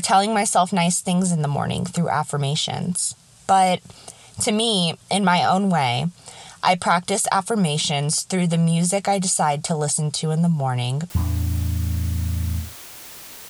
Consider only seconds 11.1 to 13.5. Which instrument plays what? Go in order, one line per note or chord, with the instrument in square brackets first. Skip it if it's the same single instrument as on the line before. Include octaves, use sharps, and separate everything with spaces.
[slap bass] E2 A2 A3 D4